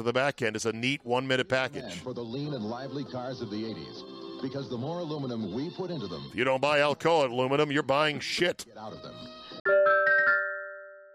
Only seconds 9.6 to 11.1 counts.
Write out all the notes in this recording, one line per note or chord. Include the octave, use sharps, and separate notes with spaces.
G4 D5 F6 A6
E6 G6
G6 A#6
A#6
F6 A6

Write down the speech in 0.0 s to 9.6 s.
the back end. It's a neat one minute package. for the lean and lively cars of the 80s. Because the more aluminum we put into them, If you don't buy Alcoa aluminum, you're buying shit. get out of them.